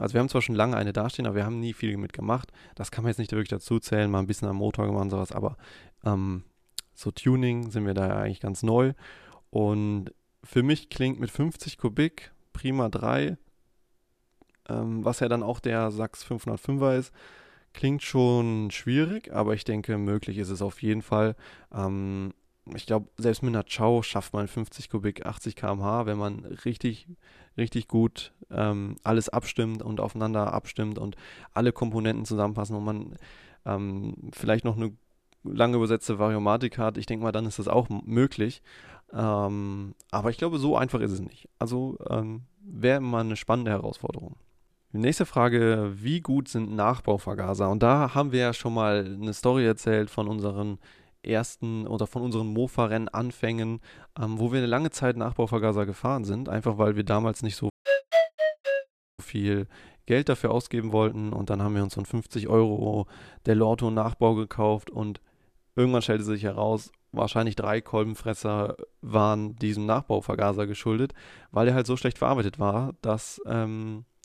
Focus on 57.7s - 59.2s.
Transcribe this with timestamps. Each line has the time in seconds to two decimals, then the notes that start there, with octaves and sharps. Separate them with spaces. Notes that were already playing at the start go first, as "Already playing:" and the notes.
57.86 C#5
58.13 E5
58.39 D#5
58.65 C#5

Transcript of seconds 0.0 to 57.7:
Also wir haben zwar schon lange eine dastehen, aber wir haben nie viel mit gemacht. Das kann man jetzt nicht wirklich dazu zählen, mal ein bisschen am Motor gemacht und sowas, aber ähm, so Tuning sind wir da eigentlich ganz neu. Und für mich klingt mit 50 Kubik Prima 3, ähm, was ja dann auch der Sachs 505er ist, Klingt schon schwierig, aber ich denke, möglich ist es auf jeden Fall. Ähm, ich glaube, selbst mit einer Chow schafft man 50 Kubik 80 km/h, wenn man richtig, richtig gut ähm, alles abstimmt und aufeinander abstimmt und alle Komponenten zusammenpassen und man ähm, vielleicht noch eine lange übersetzte Variomatik hat. Ich denke mal, dann ist das auch möglich. Ähm, aber ich glaube, so einfach ist es nicht. Also ähm, wäre immer eine spannende Herausforderung. Nächste Frage, wie gut sind Nachbauvergaser? Und da haben wir ja schon mal eine Story erzählt von unseren ersten oder von unseren Mofa-Rennen-Anfängen, ähm, wo wir eine lange Zeit Nachbauvergaser gefahren sind, einfach weil wir damals nicht so